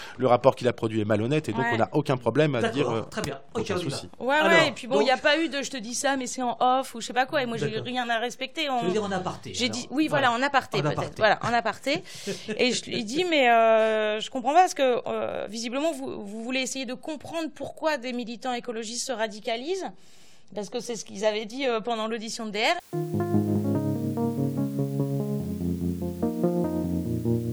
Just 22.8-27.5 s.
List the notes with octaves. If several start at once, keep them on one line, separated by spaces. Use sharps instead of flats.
D#3 F4
G#2
F4
G#2
D#4
G#2
C#4
C#3 D#4
A#3
A#3
C#3
G#3 C#4
C#3
C#3
G#3
F2
F2
F2
F3
A#3 D#4
F3
F2 D#4
F2
A#2
A#2